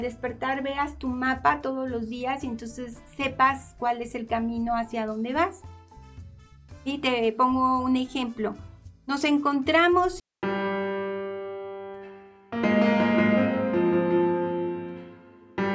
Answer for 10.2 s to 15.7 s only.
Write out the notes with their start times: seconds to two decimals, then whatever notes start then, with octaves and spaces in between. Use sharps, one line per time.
10.43 G3
12.52 A#3
12.63 G#3
12.81 A#3
13.00 G#3
13.18 G#3
13.37 C4
13.73 F3
13.93 F3
14.10 F3
15.58 G3